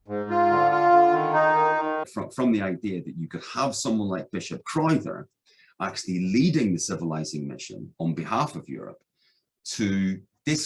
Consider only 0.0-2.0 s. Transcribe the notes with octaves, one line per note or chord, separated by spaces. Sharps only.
G#2
F4
D3
F4
D3
D#3
D#4
D#3
D#3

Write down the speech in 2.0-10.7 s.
from, from the idea that you could have someone like Bishop Crowther actually leading the civilizing mission on behalf of Europe to this